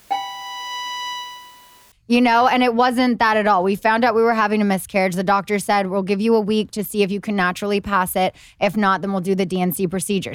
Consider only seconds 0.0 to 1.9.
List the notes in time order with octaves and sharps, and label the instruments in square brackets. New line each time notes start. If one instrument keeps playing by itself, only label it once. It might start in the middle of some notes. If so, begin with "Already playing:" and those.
[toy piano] G5 G#5 [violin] B5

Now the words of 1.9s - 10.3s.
You know, and it wasn't that at all. We found out we were having a miscarriage. The doctor said, We'll give you a week to see if you can naturally pass it. If not, then we'll do the D&C procedure.